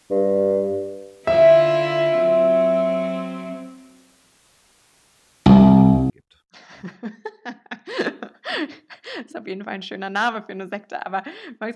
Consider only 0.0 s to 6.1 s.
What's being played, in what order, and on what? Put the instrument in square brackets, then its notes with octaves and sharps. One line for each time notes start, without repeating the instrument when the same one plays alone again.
[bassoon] G2
[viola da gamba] D3 E4 F4 [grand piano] E5
[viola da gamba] F#3 C4
[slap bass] C2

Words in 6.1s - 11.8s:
gibt. das ist auf jeden Fall ein schöner Name für eine Sekte, aber Max,